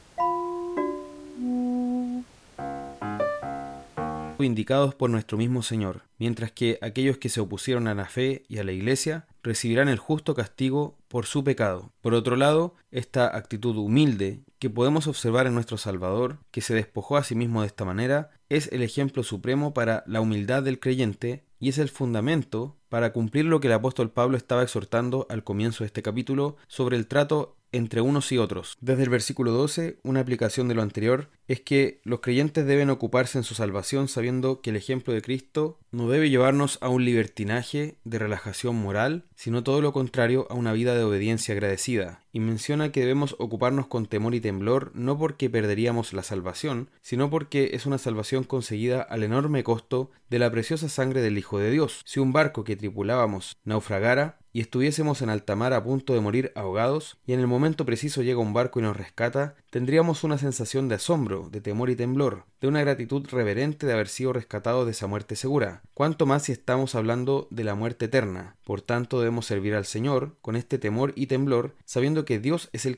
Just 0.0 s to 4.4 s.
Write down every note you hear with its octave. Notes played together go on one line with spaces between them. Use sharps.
F4 F5 B5
D4 F#4 D5
B3
C#2
G#2
D5
C#2
D#2